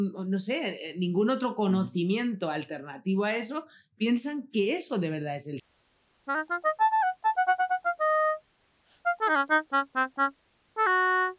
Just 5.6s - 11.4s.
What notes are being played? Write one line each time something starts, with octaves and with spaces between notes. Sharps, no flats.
C#4
D#4
F4
D#5
A5
A5
F#5
A5
F#5
F#5
F#5
F#5
F5
D#5
F5
A4
D#4
C#4
D#4
C#4
C4
C#4
A4
F#4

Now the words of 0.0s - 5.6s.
no sé, ningún otro conocimiento alternativo a eso, piensan que eso de verdad es el